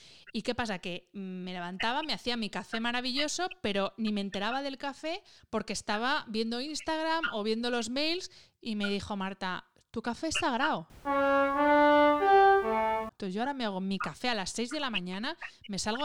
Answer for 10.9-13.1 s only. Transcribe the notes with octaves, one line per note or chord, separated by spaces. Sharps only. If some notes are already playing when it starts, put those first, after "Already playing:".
C#4
D4
G4
A3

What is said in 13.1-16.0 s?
Entonces yo ahora me hago mi café a las 6 de la mañana, me salgo